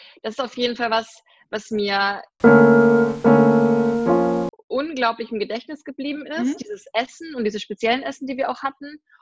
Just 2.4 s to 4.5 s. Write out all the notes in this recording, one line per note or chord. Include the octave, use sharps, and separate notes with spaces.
D3 A3 A#3 C#4 A#4
D3 A3 A#3 C#4 A#4
F3 C#4 F4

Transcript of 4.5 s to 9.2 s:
unglaublich im Gedächtnis geblieben ist, mhm. dieses Essen und diese speziellen Essen, die wir auch hatten.